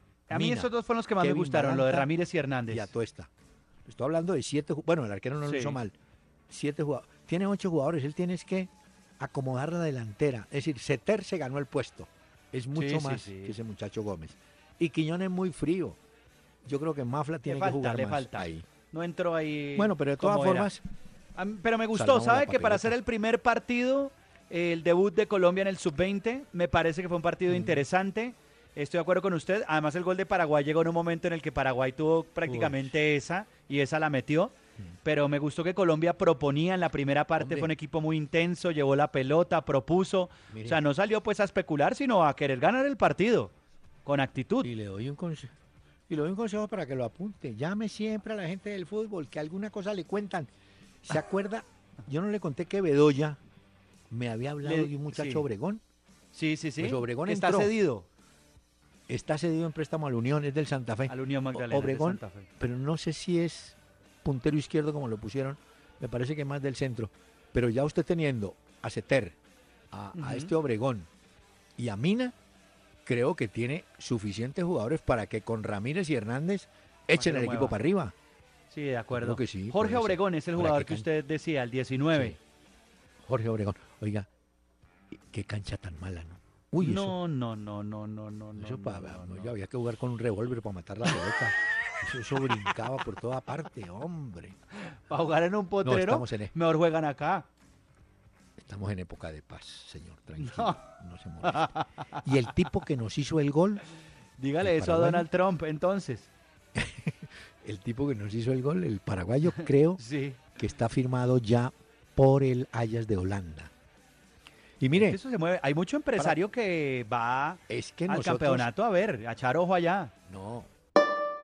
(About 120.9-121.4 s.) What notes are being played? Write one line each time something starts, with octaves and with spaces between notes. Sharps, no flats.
D5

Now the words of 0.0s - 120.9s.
A mí Mina, esos dos fueron los que más me gustaron, lo de Ramírez y Hernández. y Atuesta. Estoy hablando de siete, bueno, el arquero no lo Sí. hizo mal. Siete jugadores. Tiene ocho jugadores, él tiene es que acomodar la delantera. Es decir, Seter se ganó el puesto. Es mucho sí, más que ese muchacho Gómez. Y Quiñón es muy frío. Yo creo que Mafla tiene falta, que jugar le más falta. ahí. No entró ahí. Bueno, pero de todas era. formas, Pero me gustó, Salvamos ¿sabe? Que para hacer el primer partido, el debut de Colombia en el sub-20, me parece que fue un partido interesante. Estoy de acuerdo con usted. Además, el gol de Paraguay llegó en un momento en el que Paraguay tuvo prácticamente esa y esa la metió. Pero me gustó que Colombia proponía en la primera parte, Hombre. fue un equipo muy intenso, llevó la pelota, propuso. Mire. O sea, no salió pues a especular, sino a querer ganar el partido con actitud. y le doy un consejo. Y le doy un consejo para que lo apunte. Llame siempre a la gente del fútbol, que alguna cosa le cuentan. ¿Se acuerda? Yo no le conté que Bedoya me había hablado Le- de un muchacho sí. Obregón. Sí, sí, sí. Pues Obregón Está entró. cedido Está cedido en préstamo a la Unión, es del Santa Fe. al Unión Magdalena. de Obregón, Santa Fe. pero no sé si es puntero izquierdo como lo pusieron. Me parece que más del centro. Pero ya usted teniendo a Ceter, a, a este Obregón y a Mina, creo que tiene suficientes jugadores para que con Ramírez y Hernández echen el equipo para arriba. Sí, de acuerdo. Creo que sí, Jorge. Obregón es el jugador que usted decía, el 19. Sí. Jorge Obregón. Oiga, qué cancha tan mala, ¿no? Uy, eso, no, no, no, no, no, no, no. eso no, pa- no, no. yo había que jugar con un revólver para matar la pelota. eso, eso brincaba por toda parte, hombre. Para jugar en un potrero, estamos en e- mejor juegan acá. Estamos en época de paz, señor, tranquilo, no, se moleste. Y el tipo que nos hizo el gol, Dígale ¿El eso a? Donald Trump, entonces. el tipo que nos hizo el gol, el paraguayo, creo Sí. que está firmado ya por el Ajax de Holanda. Y mire, Eso se mueve. Hay mucho empresario que va es que al nosotros... campeonato a ver, a echar ojo allá. No,